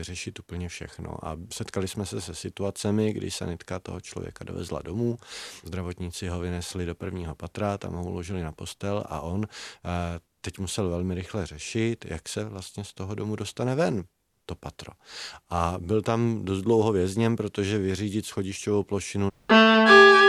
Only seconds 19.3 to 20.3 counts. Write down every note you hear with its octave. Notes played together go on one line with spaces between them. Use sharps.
A3
G4 G#5